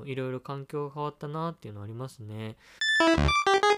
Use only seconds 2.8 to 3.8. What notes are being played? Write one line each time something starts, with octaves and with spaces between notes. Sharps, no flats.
A6
E4
D2
D6
G4
G#4